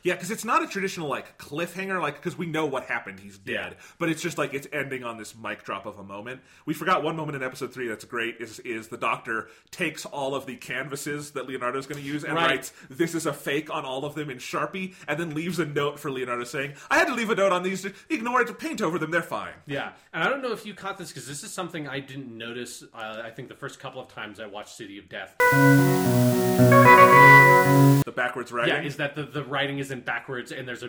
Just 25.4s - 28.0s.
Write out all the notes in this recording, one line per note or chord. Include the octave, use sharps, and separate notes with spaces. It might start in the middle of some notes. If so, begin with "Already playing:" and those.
Already playing: B4
C#3
F#3
B2
F#3
B2
C#5
F#3 B4
C#5
C#3 B4
F#3
C#3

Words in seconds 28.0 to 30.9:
The backwards writing, yeah, is that the, the writing is in backwards and there's a